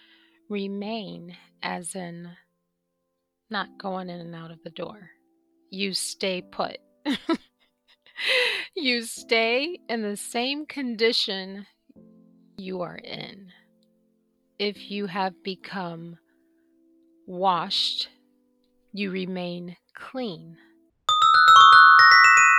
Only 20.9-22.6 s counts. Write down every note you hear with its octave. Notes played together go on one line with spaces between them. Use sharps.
D#6
E6
F#6
E6
C#6
D#6
F#6
A#6
B6
E7
D#7